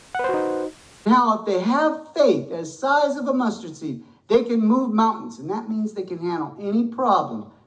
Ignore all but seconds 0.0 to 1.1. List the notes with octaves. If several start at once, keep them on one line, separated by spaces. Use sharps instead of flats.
D#4 F#4 B4 C5 F#5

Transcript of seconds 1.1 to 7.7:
how if they have faith as size of a mustard seed, they can move mountains. And that means they can handle any problem